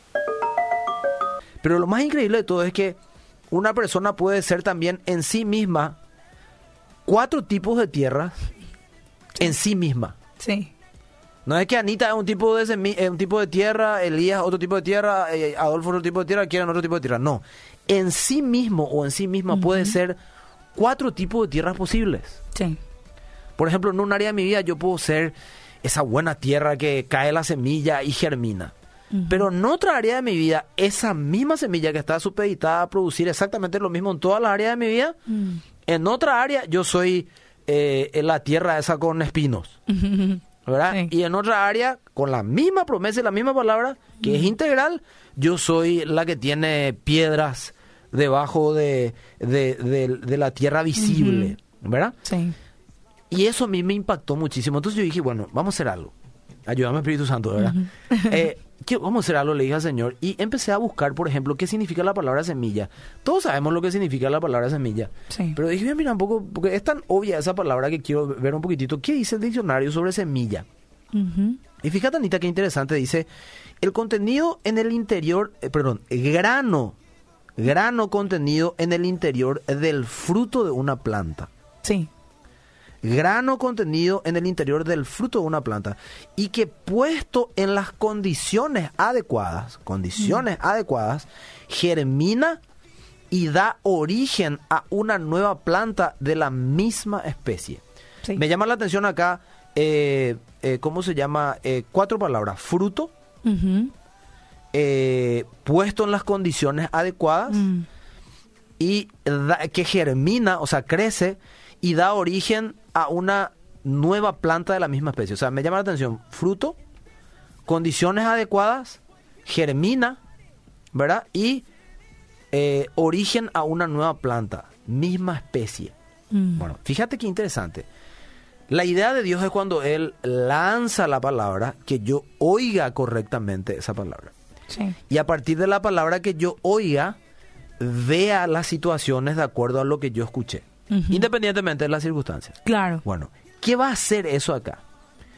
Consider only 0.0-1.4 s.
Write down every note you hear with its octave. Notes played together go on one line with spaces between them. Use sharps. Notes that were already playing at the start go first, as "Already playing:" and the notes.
D5
A4
A#5
F5
F5
D6
C#5
D#6